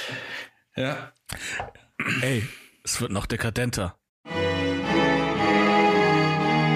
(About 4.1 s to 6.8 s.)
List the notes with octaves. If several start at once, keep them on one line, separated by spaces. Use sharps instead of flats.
F#2 E3 B4
C#2 C#3 E3 A4
G#2 E3 G#4
F#2 D#3
D#2 D#3 G#4